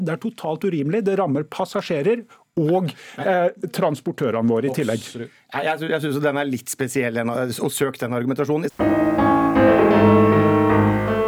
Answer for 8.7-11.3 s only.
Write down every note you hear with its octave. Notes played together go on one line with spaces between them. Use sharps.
A1 D#4
A1 C#4
A1 C4
A3
G#3
G#2 A3
D#3
G#1
A3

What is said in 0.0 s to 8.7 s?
Det er totalt urimelig. Det rammer passasjerer og eh, transportørene våre i tillegg. Jeg, jeg, syns den er litt spesiell å søke den argumentasjonen.